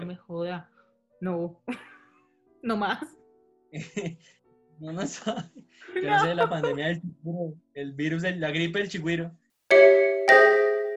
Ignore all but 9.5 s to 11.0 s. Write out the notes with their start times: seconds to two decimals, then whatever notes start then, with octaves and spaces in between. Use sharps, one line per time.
9.71 G4 C#5 E5 C#7
10.28 G#4 C5 E5 G5 A#6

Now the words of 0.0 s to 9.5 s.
no me joda. No. No más. No, no sabe. Yo no sé, la pandemia del chigüiro, el virus, la gripe del chigüiro,